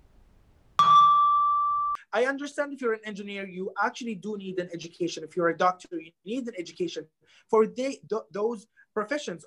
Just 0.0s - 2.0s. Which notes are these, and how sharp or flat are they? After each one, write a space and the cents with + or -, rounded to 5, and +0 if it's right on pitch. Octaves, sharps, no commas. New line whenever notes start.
D6 -10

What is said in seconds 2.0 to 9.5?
i understand if you're an engineer you actually do need an education. If you're a doctor you need an education. For they, th- those professions